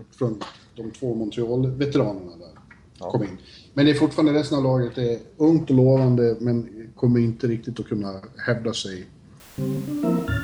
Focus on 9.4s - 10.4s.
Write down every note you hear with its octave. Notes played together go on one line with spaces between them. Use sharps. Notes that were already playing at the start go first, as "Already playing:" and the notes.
C#3 G3 C4
D4
F3 A#3 C4 E4 A#4 E5
D#2 A2 C#4 F6 A6